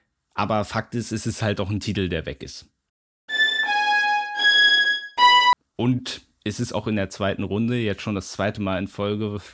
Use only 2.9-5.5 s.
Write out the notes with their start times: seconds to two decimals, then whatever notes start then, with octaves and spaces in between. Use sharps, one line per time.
3.31 A6
3.65 G#5
4.36 G#6
5.20 B5